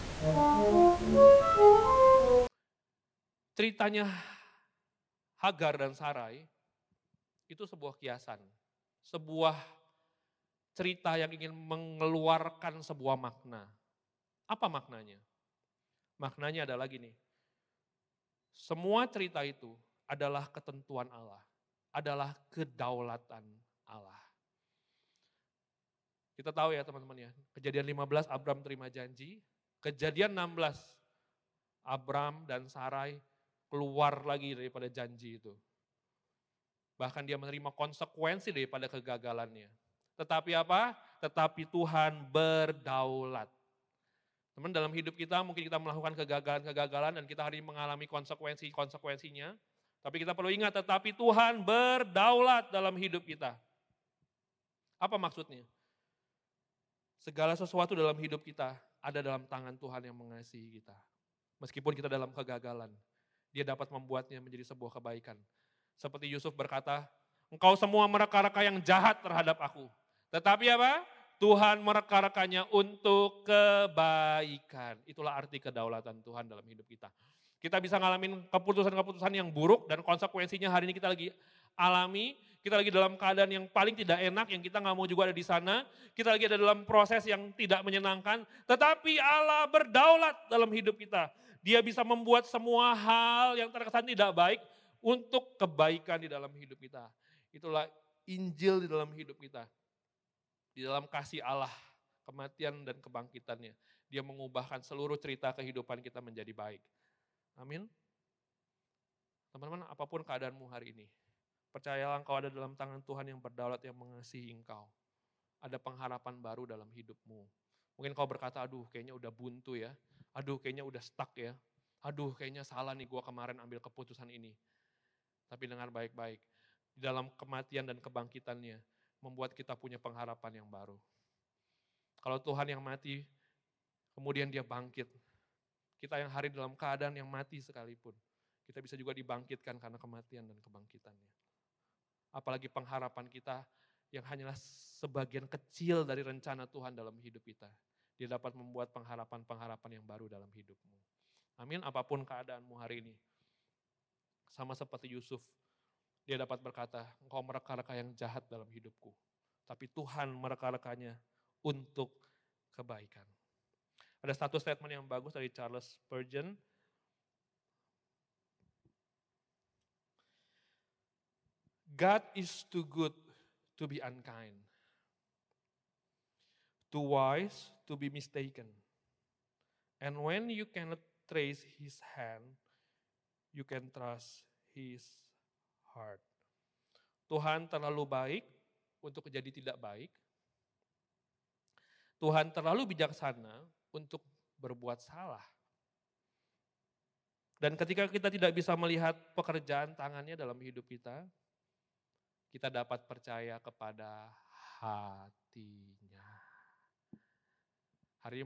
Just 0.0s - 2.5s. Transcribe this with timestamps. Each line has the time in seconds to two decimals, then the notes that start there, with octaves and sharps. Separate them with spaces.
0.18 D#3
0.33 D4
0.53 G#3
0.70 F4
0.96 D2
1.15 C#5
1.41 E5
1.57 G#4
1.70 A4
1.84 C5
1.97 C5
2.19 B3